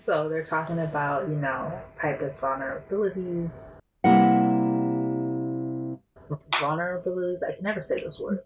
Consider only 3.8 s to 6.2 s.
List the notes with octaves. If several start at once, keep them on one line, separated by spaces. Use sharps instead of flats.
C3 G3 A#3 E4 A#4 F#5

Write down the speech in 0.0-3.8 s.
So they're talking about, you know, Piper's vulnerabilities.